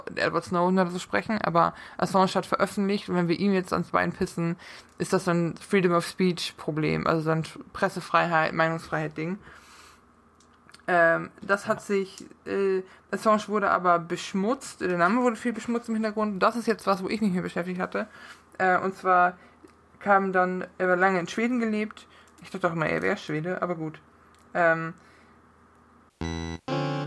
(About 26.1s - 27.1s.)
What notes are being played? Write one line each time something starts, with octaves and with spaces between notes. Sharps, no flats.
E2 B6
D3 F3 C4 C#4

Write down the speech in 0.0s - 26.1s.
Edward Snowden oder so sprechen, aber Assange hat veröffentlicht und wenn wir ihm jetzt ans Bein pissen, ist das so ein Freedom of Speech Problem, also so ein Pressefreiheit, Meinungsfreiheit Ding. Ähm, das hat sich, äh, Assange wurde aber beschmutzt, der Name wurde viel beschmutzt im Hintergrund. Das ist jetzt was, wo ich mich mehr beschäftigt hatte. Äh, und zwar kam dann, er war lange in Schweden gelebt. Ich dachte auch immer, er wäre Schwede, aber gut. Ähm,